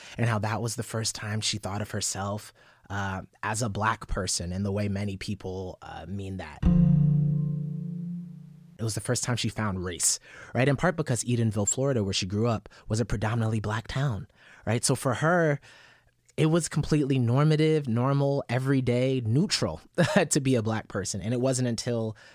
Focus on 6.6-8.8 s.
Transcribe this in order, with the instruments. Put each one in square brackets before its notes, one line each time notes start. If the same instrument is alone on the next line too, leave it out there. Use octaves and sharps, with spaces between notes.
[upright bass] D3 F3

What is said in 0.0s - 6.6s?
and how that was the first time she thought of herself uh, as a black person in the way many people uh, mean that.